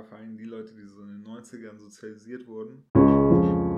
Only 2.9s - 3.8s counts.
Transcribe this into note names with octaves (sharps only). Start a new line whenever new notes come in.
C#2 C#3 G#3 C#4
F2 F3 G#3